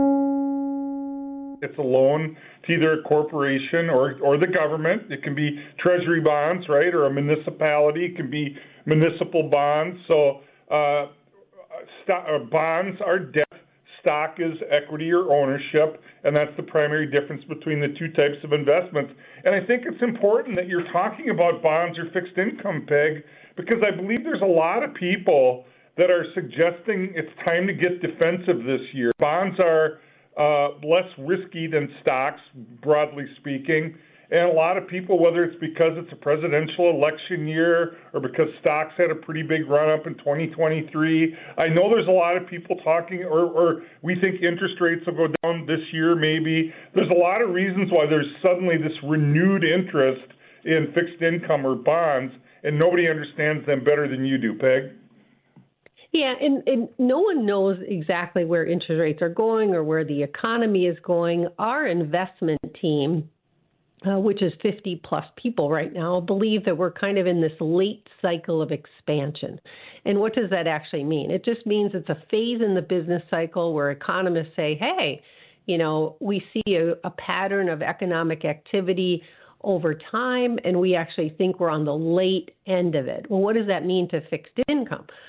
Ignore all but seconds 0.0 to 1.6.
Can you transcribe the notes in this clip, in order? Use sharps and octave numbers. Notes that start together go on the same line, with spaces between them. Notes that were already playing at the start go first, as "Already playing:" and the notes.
Already playing: C#4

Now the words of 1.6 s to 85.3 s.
It's a loan to either a corporation or or the government. It can be treasury bonds, right, or a municipality. It can be municipal bonds. So uh, stock, uh, bonds are debt, stock is equity or ownership, and that's the primary difference between the two types of investments. And I think it's important that you're talking about bonds or fixed income, Peg, because I believe there's a lot of people that are suggesting it's time to get defensive this year. Bonds are uh, less risky than stocks, broadly speaking. And a lot of people, whether it's because it's a presidential election year or because stocks had a pretty big run up in 2023, I know there's a lot of people talking, or, or we think interest rates will go down this year, maybe. There's a lot of reasons why there's suddenly this renewed interest in fixed income or bonds, and nobody understands them better than you do, Peg. Yeah, and, and no one knows exactly where interest rates are going or where the economy is going. Our investment team uh, which is 50 plus people right now, believe that we're kind of in this late cycle of expansion. And what does that actually mean? It just means it's a phase in the business cycle where economists say, hey, you know, we see a, a pattern of economic activity over time, and we actually think we're on the late end of it. Well, what does that mean to fixed income?